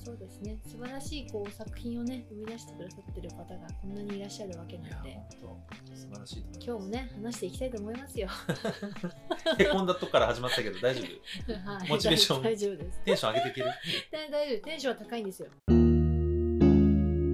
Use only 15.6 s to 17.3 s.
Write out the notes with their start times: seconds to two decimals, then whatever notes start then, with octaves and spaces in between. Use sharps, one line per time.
15.68 D#2 D#3 A#3 F4
16.61 D#2 D#3 G#3 C#4 F4